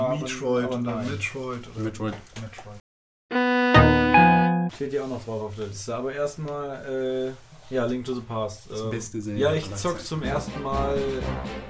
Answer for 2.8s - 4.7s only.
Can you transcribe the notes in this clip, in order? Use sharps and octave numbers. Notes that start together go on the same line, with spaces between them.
B3
D#2 A#2 D#4
F3 G#5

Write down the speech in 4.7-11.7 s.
Steht ja auch noch drauf auf der Liste. Aber erstmal, äh, ja, Link to the Past. Das äh, beste Zelda Ja, ich zock zum ersten Mal